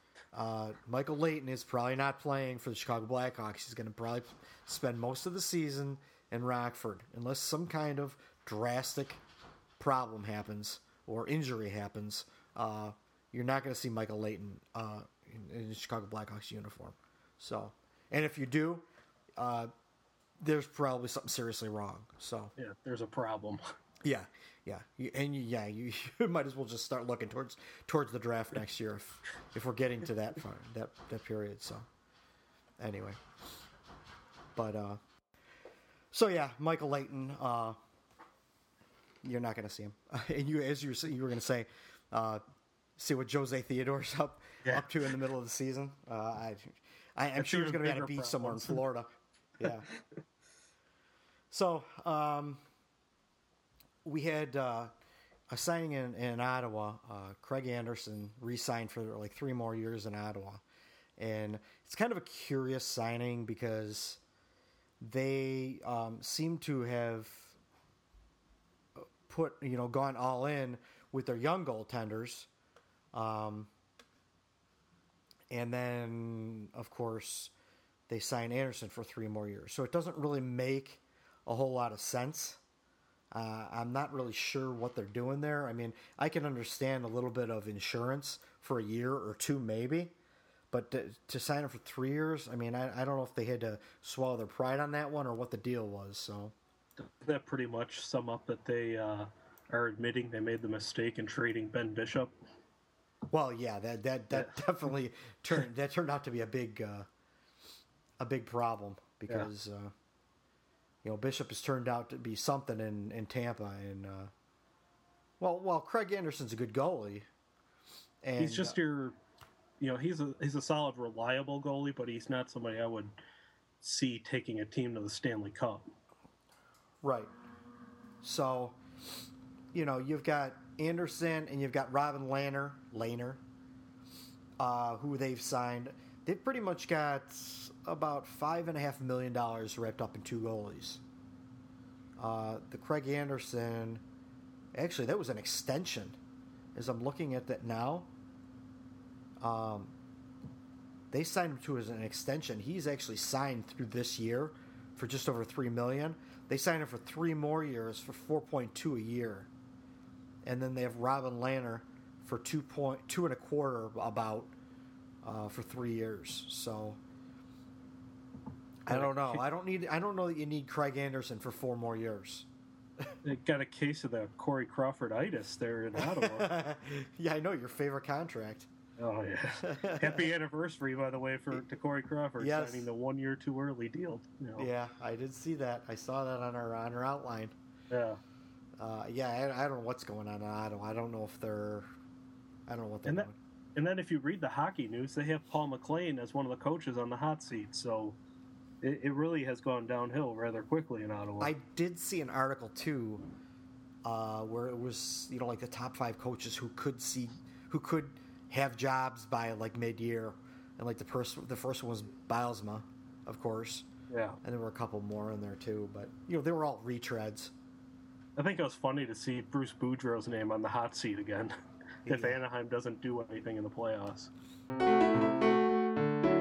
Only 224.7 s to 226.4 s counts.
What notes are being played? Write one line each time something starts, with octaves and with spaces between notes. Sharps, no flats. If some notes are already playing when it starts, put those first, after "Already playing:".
Already playing: C3
F#4 F#5
A3
E4 E5
C3
E4 E5
A3 F#4 F#5
A3
D3
F#3 E4 E5